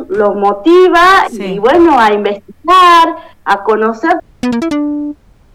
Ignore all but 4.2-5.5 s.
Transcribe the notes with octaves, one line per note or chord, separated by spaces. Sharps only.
B3
A#3
E4
D4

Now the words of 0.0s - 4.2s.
los motiva Sí. y bueno, a investigar, a conocer